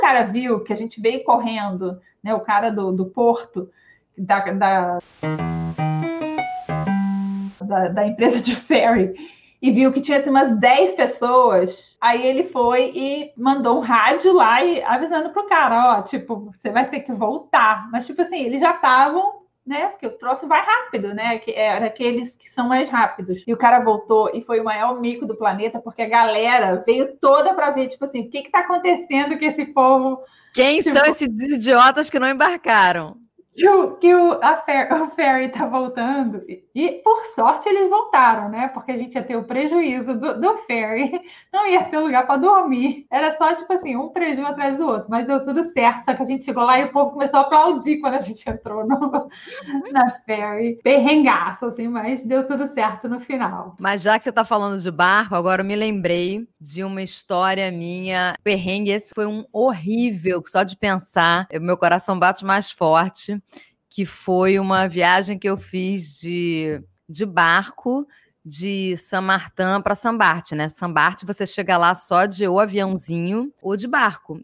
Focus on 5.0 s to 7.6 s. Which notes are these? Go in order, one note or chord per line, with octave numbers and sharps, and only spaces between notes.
D#3
E2
D#3
E4
D#4
F#5
D#2
G3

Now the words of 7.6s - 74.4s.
da, da empresa de ferry, e viu que tinha assim, umas 10 pessoas. Aí ele foi e mandou um rádio lá e avisando pro cara, ó, tipo, você vai ter que voltar. Mas, tipo assim, eles já estavam né? Porque o troço vai rápido, né? Que era aqueles que são mais rápidos. E o cara voltou e foi o maior mico do planeta, porque a galera veio toda para ver, tipo assim, o que que tá acontecendo com esse povo? Quem tipo... são esses idiotas que não embarcaram? Que o, que o, a fer, o ferry tá voltando. E, por sorte, eles voltaram, né? Porque a gente ia ter o prejuízo do, do ferry, não ia ter lugar para dormir. Era só, tipo assim, um prejuízo atrás do outro. Mas deu tudo certo. Só que a gente chegou lá e o povo começou a aplaudir quando a gente entrou no, na ferry. Perrengaço, assim, mas deu tudo certo no final. Mas já que você tá falando de barco, agora eu me lembrei de uma história minha. Perrengue, esse foi um horrível, só de pensar, meu coração bate mais forte que foi uma viagem que eu fiz de, de barco de San Martin para Sambarte, né? Sambarte você chega lá só de ou aviãozinho ou de barco.